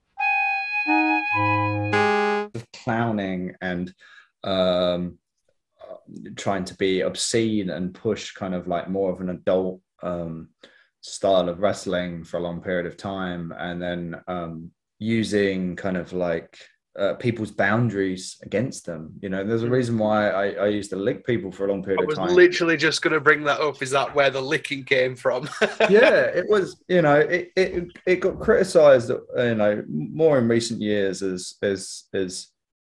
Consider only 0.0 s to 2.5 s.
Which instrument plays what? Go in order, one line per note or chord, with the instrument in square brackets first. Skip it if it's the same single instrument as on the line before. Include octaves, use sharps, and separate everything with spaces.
[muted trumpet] G5 [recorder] G#5
[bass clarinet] D#4 [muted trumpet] F#5
[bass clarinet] G#2 [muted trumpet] B5
[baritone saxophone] G#3 [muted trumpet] G4